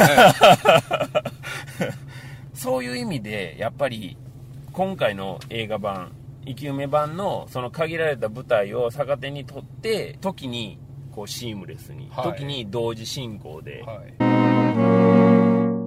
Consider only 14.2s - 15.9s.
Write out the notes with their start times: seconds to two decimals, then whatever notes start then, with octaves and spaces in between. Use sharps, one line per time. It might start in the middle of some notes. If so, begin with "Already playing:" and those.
Already playing: B2 G#3 C4 D#4
14.76 A#2 F#3 A#3 C#4